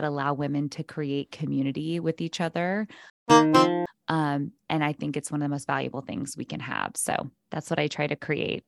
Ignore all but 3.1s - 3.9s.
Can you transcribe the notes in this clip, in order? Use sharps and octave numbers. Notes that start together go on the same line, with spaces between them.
D#3 A#3
F3 C4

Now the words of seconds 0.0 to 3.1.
allow women to create community with each other